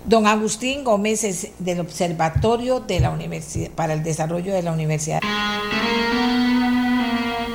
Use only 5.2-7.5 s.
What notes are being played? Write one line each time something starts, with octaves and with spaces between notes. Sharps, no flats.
G#3
A3
A#3
B3
A#3